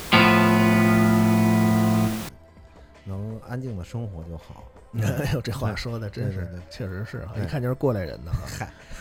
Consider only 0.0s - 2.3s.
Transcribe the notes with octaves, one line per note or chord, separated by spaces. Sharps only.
A2 F3 B3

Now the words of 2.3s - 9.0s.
能安静的生活就好。哎呦，这话说的真是对对对，确实是哈，一看就是过来人的哈。